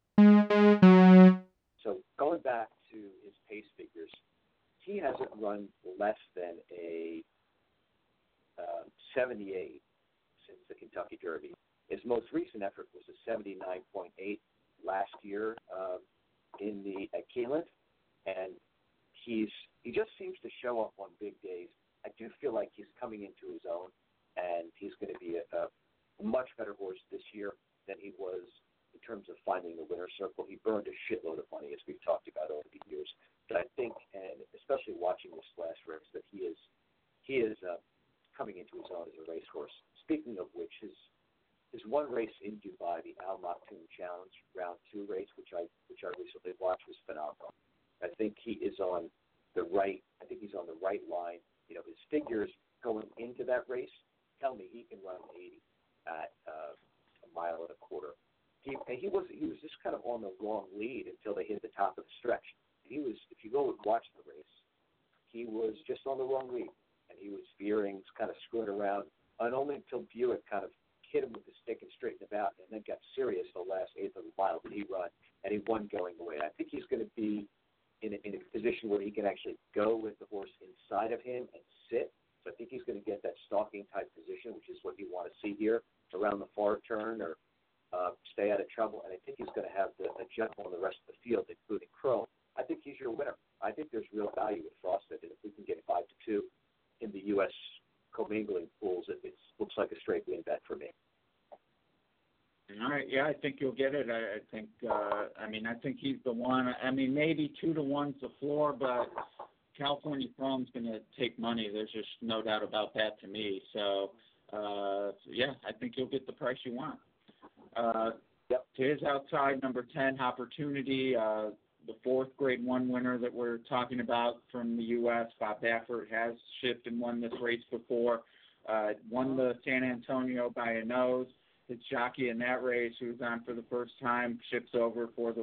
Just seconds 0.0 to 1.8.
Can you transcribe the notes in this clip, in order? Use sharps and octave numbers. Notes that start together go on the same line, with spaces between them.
G#3
G#3
F#3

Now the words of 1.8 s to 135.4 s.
So going back to his pace figures, he hasn't run less than a uh, 78 since the Kentucky Derby. His most recent effort was a 79.8 last year uh, in the at Keeneland, and he's he just seems to show up on big days. I do feel like he's coming into his own, and he's going to be a, a much better horse this year than he was in terms of finding the winner's circle. He burned a shitload of money, as we've talked about over the years. But I think, and especially watching this last race, that he is he is uh, coming into his own as a racehorse. Speaking of which, his his one race in Dubai, the Al Maktoum Challenge Round Two race, which I which I recently watched, was phenomenal. I think he is on the right. I think he's on the right line. You know, his figures going into that race tell me he can run 80 at uh, a mile and a quarter. He and he was he was just kind of on the wrong lead until they hit the top of the stretch. He was, if you go and watch the race, he was just on the wrong lead, and he was veering, kind of screwing around, and only until Buick kind of hit him with the stick and straighten him out, and then got serious the last eighth of the mile that he run, and he won going away. I think he's going to be in a, in a position where he can actually go with the horse inside of him and sit. So I think he's going to get that stalking type position, which is what you want to see here around the far turn or uh, stay out of trouble. And I think he's going to have the, a jump on the rest of the field, including Crow. I think he's your winner. I think there's real value with Frosted, and if we can get five to two in the U.S. commingling pools, it, it looks like a straight win bet for me. All right, yeah, I think you'll get it. I, I think, uh, I mean, I think he's the one. I mean, maybe two to one's the floor, but California Chrome's going to take money. There's just no doubt about that to me. So, uh, yeah, I think you'll get the price you want. Uh, yep. To his outside, number 10, Hoppertunity, uh, the fourth grade one winner that we're talking about from the U.S., Bob Baffert, has shipped and won this race before. Uh, won the San Antonio by a nose his jockey in that race, who's on for the first time, ships over for the